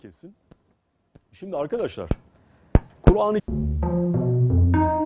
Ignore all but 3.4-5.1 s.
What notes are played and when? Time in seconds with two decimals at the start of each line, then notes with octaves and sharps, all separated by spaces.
3.48 D2
3.83 F3
4.14 B2
4.50 F2
4.74 D#4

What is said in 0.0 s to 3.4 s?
etsin. Şimdi arkadaşlar, Kur'an-ı